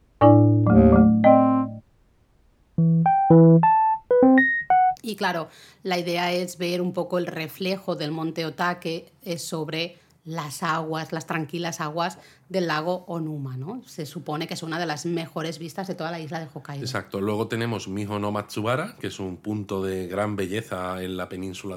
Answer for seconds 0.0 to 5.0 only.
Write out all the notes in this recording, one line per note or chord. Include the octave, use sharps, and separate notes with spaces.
A2 D4 E4 D5 G#5
D#2 F#3 A3
F#3 A3
C4 D5 D#5 G5
E3
G5
E3
A5
B4
C4
A#6
F#5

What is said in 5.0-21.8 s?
Y claro, la idea es ver un poco el reflejo del monte Otake sobre las aguas, las tranquilas aguas del lago Onuma, ¿no? Se supone que es una de las mejores vistas de toda la isla de Hokkaido. Exacto. Luego tenemos Miho no Matsubara, que es un punto de gran belleza en la península